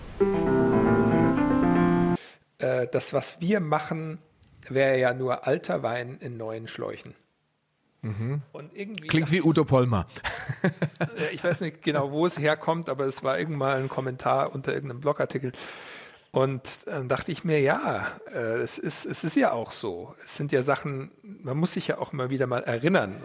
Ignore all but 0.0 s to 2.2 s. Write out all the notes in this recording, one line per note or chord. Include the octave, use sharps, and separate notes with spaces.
G3
E3
C3
A#2
A2
A#2
C3
E3
C4
D4
C4
F3
F3